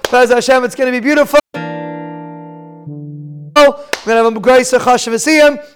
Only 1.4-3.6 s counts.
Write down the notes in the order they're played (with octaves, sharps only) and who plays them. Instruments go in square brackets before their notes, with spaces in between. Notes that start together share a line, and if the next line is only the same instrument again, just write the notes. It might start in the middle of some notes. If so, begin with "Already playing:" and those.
[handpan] E3 B4 [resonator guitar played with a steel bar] A#3 D4
[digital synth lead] D3